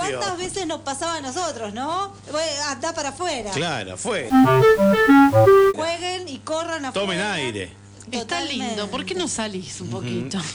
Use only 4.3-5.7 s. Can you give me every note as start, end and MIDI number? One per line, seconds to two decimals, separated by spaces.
4.31 4.44 60
4.44 4.59 48
4.61 4.71 69
4.78 4.90 55
4.93 5.04 69
5.08 5.26 61
5.32 5.43 45
5.46 5.70 67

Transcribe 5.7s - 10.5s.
Jueguen y corran afuera. Tomen aire. Está lindo. ¿Por qué no salís un poquito?